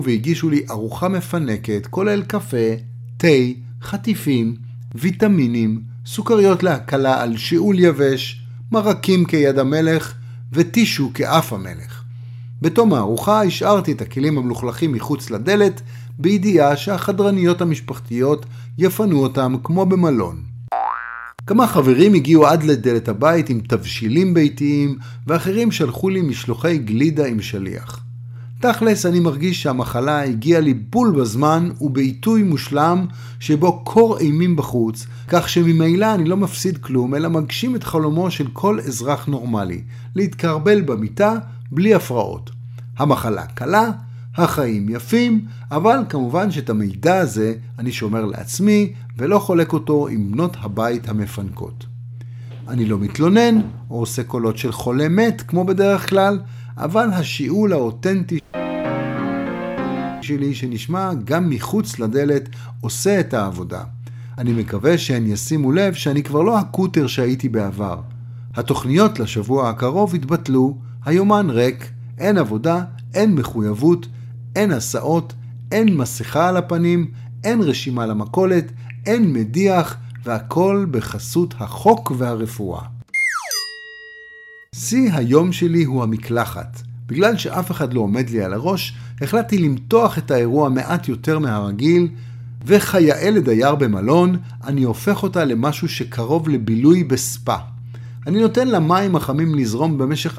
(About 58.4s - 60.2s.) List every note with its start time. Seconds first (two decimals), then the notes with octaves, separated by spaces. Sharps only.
58.54 F3 C4 D#4 D#5
58.84 C3 D#3 A#3 C#5
59.15 A#2 G3 C#4 F4
59.46 F3 A#3 F4 C5
59.62 C#5
59.78 C#3 G3 C4 F4 G#5
59.97 F5